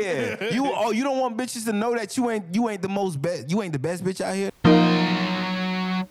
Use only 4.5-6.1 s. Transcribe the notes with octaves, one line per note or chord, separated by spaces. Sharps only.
F3 F#3 A#3 D#4 C6